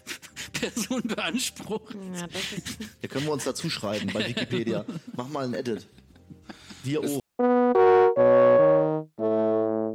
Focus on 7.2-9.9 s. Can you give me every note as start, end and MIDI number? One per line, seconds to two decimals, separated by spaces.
7.39 7.72 59
7.75 8.08 66
7.75 8.09 70
8.17 8.58 47
8.17 8.87 73
8.58 8.97 51
9.19 9.92 45
9.19 9.66 57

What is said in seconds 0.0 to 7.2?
Privatpersonen beansprucht. Ja, das ist, Hier können wir uns dazu schreiben bei Wikipedia. Mach mal ein Edit. Wir Es auch.